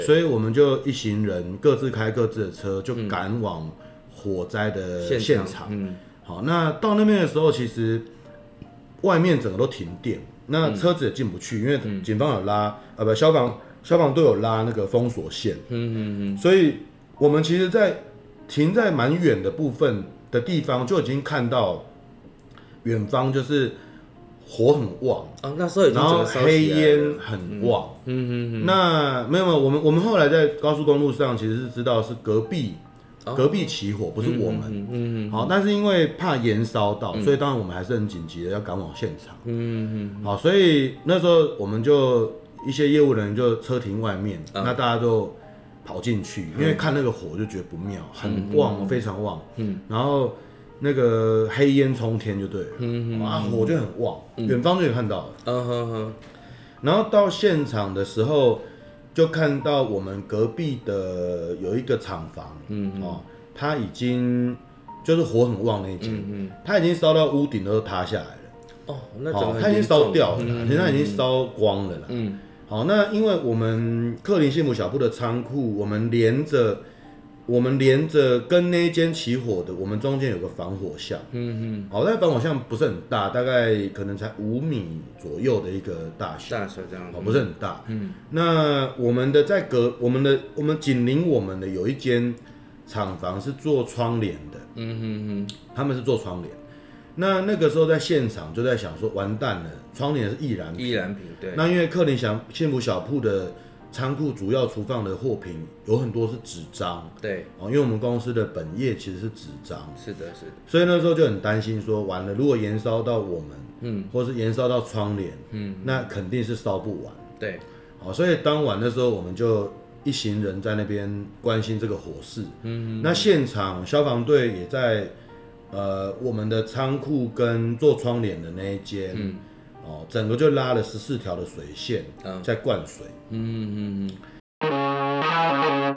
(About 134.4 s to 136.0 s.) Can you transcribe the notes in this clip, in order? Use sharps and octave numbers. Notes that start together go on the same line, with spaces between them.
D#3
C#3
D#3
E3
C#3
D#3
C#3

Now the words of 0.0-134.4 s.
所以我们就一行人各自开各自的车，就赶往火灾的现场。嗯。好，那到那边的时候，其实外面整个都停电。那车子也进不去，因为警方有拉，呃，不，消防消防队有拉那个封锁线。嗯嗯嗯。所以我们其实，在停在蛮远的部分的地方，就已经看到远方就是火很旺。啊。那时候已经然后黑烟很旺。嗯嗯嗯。那没有没有，我们我们后来在高速公路上，其实是知道是隔壁。隔壁起火不是我们，嗯嗯，好，但是因为怕延烧到，所以当然我们还是很紧急的要赶往现场，嗯嗯，好，所以那时候我们就一些业务人员就车停外面，那大家就跑进去，因为看那个火就觉得不妙，很旺，非常旺，嗯，然后那个黑烟冲天就对了，嗯嗯，啊，火就很旺，远方就有看到了，嗯哼哼，然后到现场的时候。就看到我们隔壁的有一个厂房，嗯哦，它已经就是火很旺那一间，嗯它已经烧到屋顶都塌下来了，哦，那怎么它已经烧掉了，现在已经烧光了啦，嗯，好，那因为我们克林幸福小铺的仓库，我们连着。我们连着跟那一间起火的，我们中间有个防火巷，嗯嗯，好，那防火巷不是很大，大概可能才五米左右的一个大小，大小这样，哦，不是很大，嗯，那我们的在隔我们的我们紧邻我们的有一间厂房是做窗帘的，嗯哼哼，他们是做窗帘，那那个时候在现场就在想说，完蛋了，窗帘是易燃易燃品，对，那因为克林祥幸福小铺的。仓库主要存放的货品有很多是纸张，对。哦，因为我们公司的本业其实是纸张，是的，是的，所以那时候就很担心说，完了如果延烧到我们，嗯，或是延烧到窗帘，嗯，那肯定是烧不完，对，哦，所以当晚的时候我们就一行人在那边关心这个火势，嗯，那现场消防队也在，呃，我们的仓库跟做窗帘的那一间，嗯。哦，整个就拉了十四条的水线，在灌水，嗯嗯嗯，